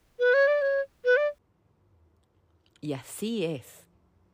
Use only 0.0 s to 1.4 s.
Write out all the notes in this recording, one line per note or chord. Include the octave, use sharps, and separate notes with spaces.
B4
C#5
D5
C#5
B4
D5